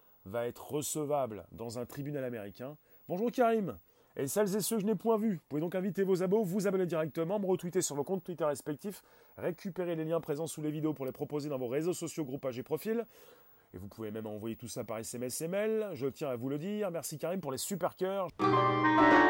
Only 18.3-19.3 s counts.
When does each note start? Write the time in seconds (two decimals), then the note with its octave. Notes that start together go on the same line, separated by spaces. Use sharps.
18.39 G#2 B2 G4
18.53 D#4 D5 C6
18.84 D#4
18.98 D4 F#4 G4 C#5 E5
19.11 C#4 F4 A4 C#5 F#5